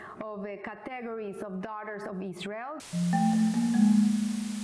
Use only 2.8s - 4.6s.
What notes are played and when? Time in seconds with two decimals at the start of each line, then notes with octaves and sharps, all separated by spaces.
2.93 F3
3.13 A3
3.33 A3
3.54 A#3
3.74 G#3